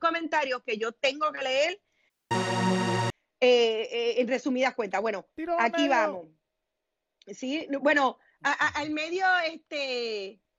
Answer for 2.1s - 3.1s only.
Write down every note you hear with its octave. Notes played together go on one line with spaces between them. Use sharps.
A#2 F#3 A#5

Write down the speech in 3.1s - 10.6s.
eh, eh, en resumidas cuentas. Bueno, aquí vamos. Sí, no, bueno, a- a- al medio, este,